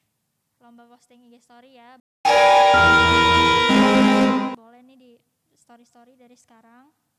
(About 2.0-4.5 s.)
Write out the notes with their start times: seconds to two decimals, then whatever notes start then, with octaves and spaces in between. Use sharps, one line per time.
2.25 A#4 B4 D5 G5 G#5
2.74 E2 F6
3.69 G#3 C4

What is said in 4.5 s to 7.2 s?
Boleh nih di story-story dari sekarang